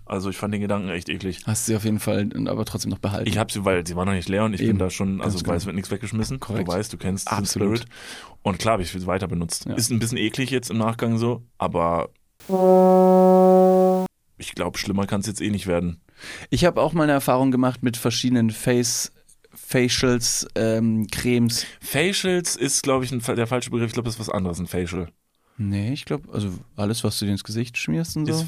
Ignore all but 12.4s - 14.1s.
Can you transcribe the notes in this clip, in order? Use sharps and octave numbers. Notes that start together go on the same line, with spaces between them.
F#3